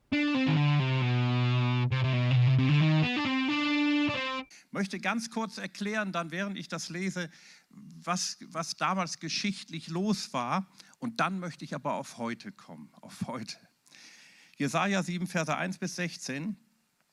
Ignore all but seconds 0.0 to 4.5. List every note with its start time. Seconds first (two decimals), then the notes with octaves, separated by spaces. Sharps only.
0.13 D4
0.35 C4
0.48 D#3
0.57 D3
0.80 C3
1.02 B2
1.92 C3
2.04 C3
2.13 B2
2.31 C3
2.36 B2
2.47 C3
2.58 C3
2.69 D3
2.81 D#3
3.02 B3
3.16 D4
3.25 C4
3.48 D4
4.09 D4
4.15 C4